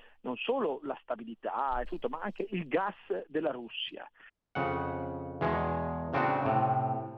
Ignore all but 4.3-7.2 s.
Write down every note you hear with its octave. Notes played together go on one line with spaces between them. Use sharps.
F2 C#3 F#5
E2 B2 G#3
A2 C#3 C4 D4 F#4
A2 C3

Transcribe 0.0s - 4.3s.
non solo la stabilità e tutto, ma anche il gas della Russia,